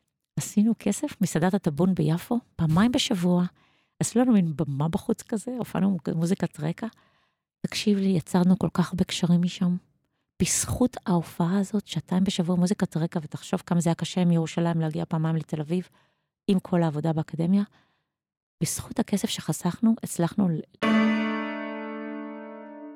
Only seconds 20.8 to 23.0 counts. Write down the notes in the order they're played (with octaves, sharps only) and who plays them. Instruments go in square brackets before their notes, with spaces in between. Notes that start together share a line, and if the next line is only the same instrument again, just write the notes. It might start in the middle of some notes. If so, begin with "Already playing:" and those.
[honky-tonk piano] A3 [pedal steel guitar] D4 D#4 D5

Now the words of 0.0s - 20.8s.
עשינו כסף, מסעדת הטבון ביפו, פעמיים בשבוע, עשו לנו מין במה בחוץ כזה, הופענו מוזיקת רקע. תקשיב לי, יצרנו כל כך הרבה קשרים משם. בזכות ההופעה הזאת, שעתיים בשבוע מוזיקת רקע, ותחשוב כמה זה היה קשה מירושלים להגיע פעמיים לתל אביב, עם כל העבודה באקדמיה. בזכות הכסף שחסכנו, הצלחנו,